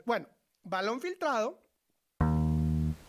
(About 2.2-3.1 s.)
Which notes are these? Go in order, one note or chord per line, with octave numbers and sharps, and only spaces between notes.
D#2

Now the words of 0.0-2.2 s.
Bueno, balón filtrado.